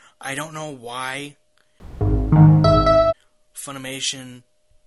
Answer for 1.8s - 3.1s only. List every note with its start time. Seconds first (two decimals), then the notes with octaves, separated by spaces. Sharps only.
2.01 G#1
2.32 G#2 D#3
2.64 G#1 E5
2.86 E5